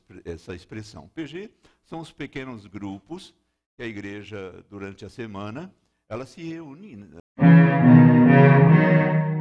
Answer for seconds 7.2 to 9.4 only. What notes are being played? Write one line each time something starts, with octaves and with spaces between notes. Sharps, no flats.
C#3 E3
B2 D#3
C#3 E3
D#3 F#3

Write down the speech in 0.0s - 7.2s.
essa expressão. PG são os pequenos grupos que a igreja, durante a semana, ela se reúne,